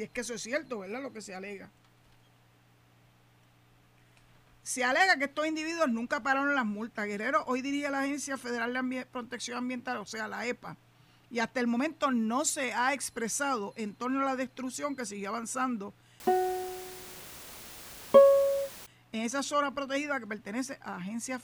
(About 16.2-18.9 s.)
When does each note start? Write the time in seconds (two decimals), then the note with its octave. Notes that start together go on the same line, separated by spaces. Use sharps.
16.27 F#4
18.14 C#5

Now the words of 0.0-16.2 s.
es que eso es cierto, ¿verdad? Lo que se alega. Se alega que estos individuos nunca pagaron las multas. Guerrero hoy dirige la Agencia Federal de Protección Ambiental, o sea, la EPA, y hasta el momento no se ha expresado en torno a la destrucción que sigue avanzando